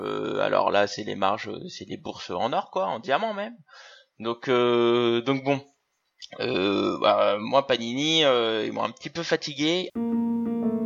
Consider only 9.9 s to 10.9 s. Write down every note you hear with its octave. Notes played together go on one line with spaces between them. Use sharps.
A#3
A#3
A#3
A3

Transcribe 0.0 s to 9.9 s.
euh, alors là, c'est les marges, c'est les bourses en or, quoi, en diamant même. Donc, euh, donc bon. Euh, bah, moi, Panini, euh, ils m'ont un petit peu fatigué.